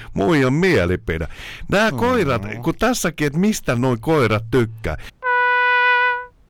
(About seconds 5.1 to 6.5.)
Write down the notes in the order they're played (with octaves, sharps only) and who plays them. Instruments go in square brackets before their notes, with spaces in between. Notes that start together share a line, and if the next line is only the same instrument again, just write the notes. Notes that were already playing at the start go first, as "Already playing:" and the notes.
[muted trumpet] B4